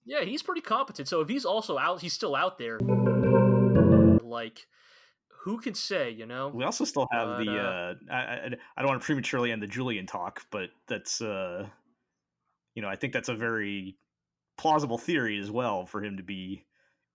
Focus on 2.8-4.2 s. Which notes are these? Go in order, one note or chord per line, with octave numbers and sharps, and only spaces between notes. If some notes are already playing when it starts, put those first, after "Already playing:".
Already playing: B2 G3
A4 B4
A#4 C5
B2 G3 A#4 C5
F#2 C#3 E3 A3 B4 C#5
C5 D5